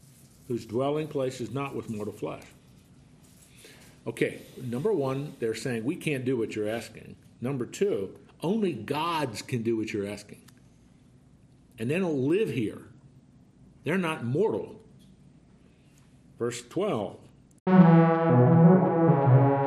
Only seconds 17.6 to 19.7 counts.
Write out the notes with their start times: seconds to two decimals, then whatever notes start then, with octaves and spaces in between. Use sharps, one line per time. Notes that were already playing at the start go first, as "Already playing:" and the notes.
17.67 F#3
17.76 E3
18.29 B2
18.47 E3
18.64 F#3
18.74 C#3
18.82 E3
19.08 C#3
19.26 B2
19.34 C#3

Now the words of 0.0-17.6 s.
whose dwelling place is not with mortal flesh. Okay, number one, they're saying we can't do what you're asking. Number two, only gods can do what you're asking. And they don't live here, they're not mortal. Verse 12